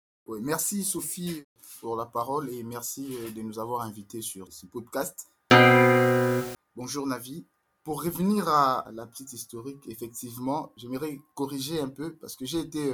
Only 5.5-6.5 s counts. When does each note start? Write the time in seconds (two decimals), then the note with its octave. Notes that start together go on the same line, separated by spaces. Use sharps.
5.51 B2 C4